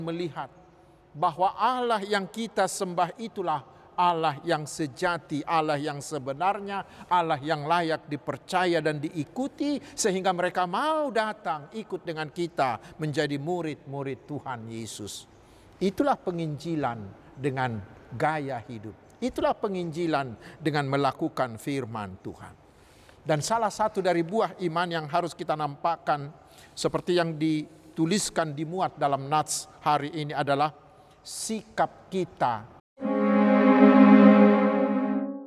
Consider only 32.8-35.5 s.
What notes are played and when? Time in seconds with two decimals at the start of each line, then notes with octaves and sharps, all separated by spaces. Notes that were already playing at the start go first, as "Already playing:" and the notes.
33.03 G#3 C4 C#4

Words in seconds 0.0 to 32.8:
melihat bahwa Allah yang kita sembah itulah Allah yang sejati, Allah yang sebenarnya, Allah yang layak dipercaya dan diikuti sehingga mereka mau datang ikut dengan kita menjadi murid-murid Tuhan Yesus. Itulah penginjilan dengan gaya hidup. Itulah penginjilan dengan melakukan firman Tuhan. Dan salah satu dari buah iman yang harus kita nampakkan seperti yang dituliskan dimuat dalam nats hari ini adalah sikap kita,